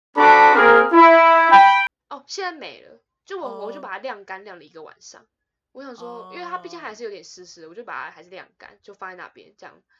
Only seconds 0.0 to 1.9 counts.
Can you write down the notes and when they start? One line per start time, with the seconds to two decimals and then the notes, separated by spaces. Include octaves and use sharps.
0.17 C4 D4 F#4 A4 B5 D6
0.55 A#3 C4 G#4 A#4
0.93 E4
1.51 G5 B5